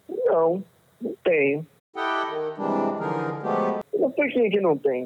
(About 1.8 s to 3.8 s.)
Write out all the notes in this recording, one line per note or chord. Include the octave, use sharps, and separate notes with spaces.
E4 G4 A4 D#5 F#5 G5
D#3
C3 E3 G3 G#3 D4
D3 E3 F3 D#4 G#4 A#4
F3 F#3 G#3 A3 B3 G4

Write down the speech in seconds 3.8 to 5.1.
Mas por que, que não tem?